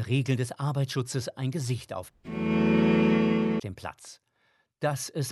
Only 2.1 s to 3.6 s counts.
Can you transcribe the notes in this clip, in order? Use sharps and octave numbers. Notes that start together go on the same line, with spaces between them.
E2 F#3 A3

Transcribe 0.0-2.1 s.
Regeln des Arbeitsschutzes ein Gesicht auf